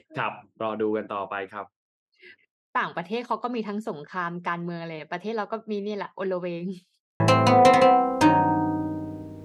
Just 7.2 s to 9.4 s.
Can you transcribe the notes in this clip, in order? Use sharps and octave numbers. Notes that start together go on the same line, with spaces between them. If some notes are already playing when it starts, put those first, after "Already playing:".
Already playing: A2 E3 G3
C4
B3
C4
B3
C4
G2 D#3 F#3 D#4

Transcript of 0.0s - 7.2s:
ครับรอดูกันต่อไปครับต่างประเทศเขาก็มีทั้งสงครามการเมืองอะไรประเทศเราก็มีนี่แหละโอโลเวง